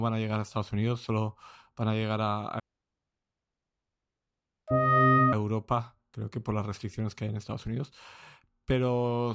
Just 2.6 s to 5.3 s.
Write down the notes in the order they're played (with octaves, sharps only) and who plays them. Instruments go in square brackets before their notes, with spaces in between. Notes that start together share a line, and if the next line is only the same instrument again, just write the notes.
[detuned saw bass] C3 [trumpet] D#5